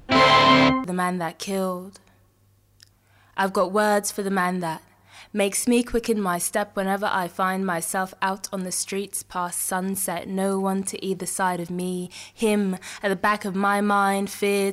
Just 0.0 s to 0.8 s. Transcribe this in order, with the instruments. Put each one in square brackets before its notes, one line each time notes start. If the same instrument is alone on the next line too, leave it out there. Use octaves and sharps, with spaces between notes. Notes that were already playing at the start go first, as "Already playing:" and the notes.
[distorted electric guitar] D2 E4 [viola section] C4 C6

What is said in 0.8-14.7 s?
the man that killed. I've got words for the man that makes me quicken my step whenever I find myself out on the streets past sunset. No one to either side of me. Him at the back of my mind, fear